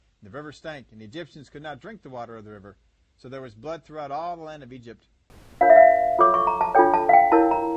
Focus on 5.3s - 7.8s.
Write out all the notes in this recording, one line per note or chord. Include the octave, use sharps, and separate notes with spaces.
D4 F4 A#4 C#5 F5
E5
F5
F4 A4 C#5 D6
C#6
A#5
A5
D4 F4 A4 C#5 G5
A5
F5
G5
E4 A#4 C#5 A5
A#5